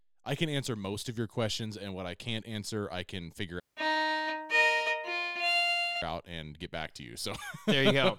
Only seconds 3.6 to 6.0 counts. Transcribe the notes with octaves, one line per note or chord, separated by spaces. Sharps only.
D#4
A#4 D#5
F4
F5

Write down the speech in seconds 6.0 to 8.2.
out and get back to you. So There you go.